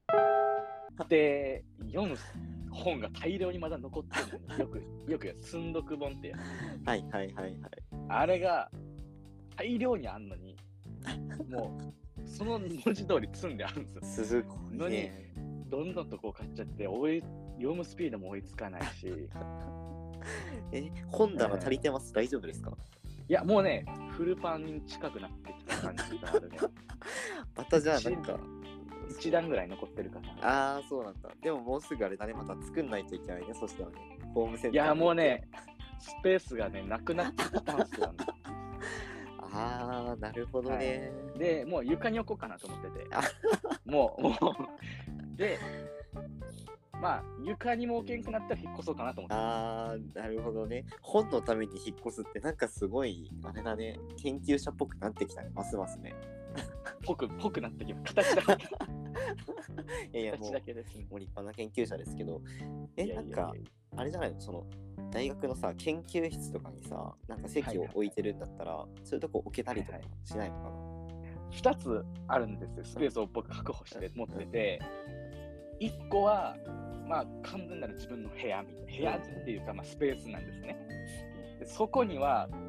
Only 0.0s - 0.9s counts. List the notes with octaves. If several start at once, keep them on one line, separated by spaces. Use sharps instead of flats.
G#4 E5 G5